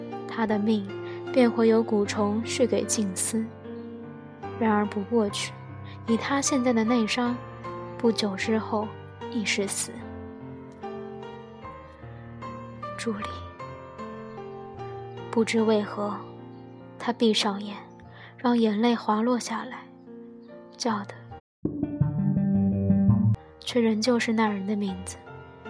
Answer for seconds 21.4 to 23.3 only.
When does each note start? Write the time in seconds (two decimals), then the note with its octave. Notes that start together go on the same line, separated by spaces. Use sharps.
21.65 D4
21.83 D4
22.01 D3
22.18 G3
22.36 G3
22.54 G2
22.72 G2
22.90 G3
23.08 A2